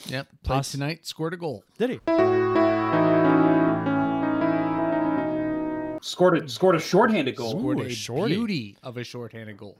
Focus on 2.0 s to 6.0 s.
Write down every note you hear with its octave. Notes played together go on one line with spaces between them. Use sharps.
E4
A2 F#4
A2 E4
E3 D#4
C#4
E3 D#4
A2
C#4
A2
D#4
E3 E4
E3 E4
D#4
C#4
B2 D#4
B2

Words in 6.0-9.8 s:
Scored a scored a shorthanded goal. scored Ooh, a a shorty. beauty of a shorthanded goal.